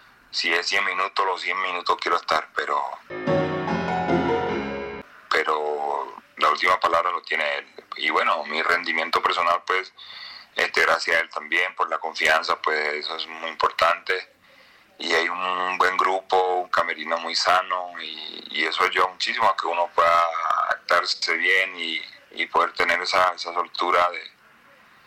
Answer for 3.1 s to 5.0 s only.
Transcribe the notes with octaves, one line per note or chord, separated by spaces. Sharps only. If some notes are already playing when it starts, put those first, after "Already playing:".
Already playing: G#1
F#2 D#3 F#3 C#5
F1 G#5
F#5
F2 C#3 F3 F5
A#4
C#2